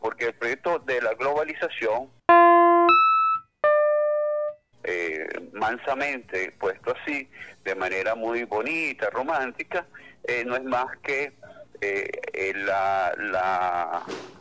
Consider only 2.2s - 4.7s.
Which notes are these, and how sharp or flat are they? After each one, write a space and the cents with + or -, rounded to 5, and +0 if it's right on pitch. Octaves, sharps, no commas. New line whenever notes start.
F4 -25
E6 -15
D5 +30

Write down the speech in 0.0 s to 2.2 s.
Porque el proyecto de la globalización,